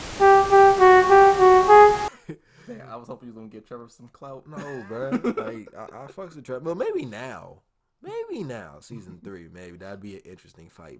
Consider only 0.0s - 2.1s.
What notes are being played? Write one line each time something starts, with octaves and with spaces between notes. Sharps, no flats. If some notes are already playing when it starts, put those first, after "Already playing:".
G4
G4
F#4
G4
F#4
G#4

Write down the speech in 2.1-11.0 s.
Man, I was hoping you was gonna give Trevor some clout. no, bro. Like I, I fucks with Trevor, but maybe now, maybe now season three, maybe that'd be an interesting fight.